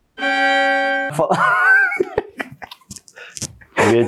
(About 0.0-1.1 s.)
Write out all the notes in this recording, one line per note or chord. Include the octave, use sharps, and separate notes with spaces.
C#4 G5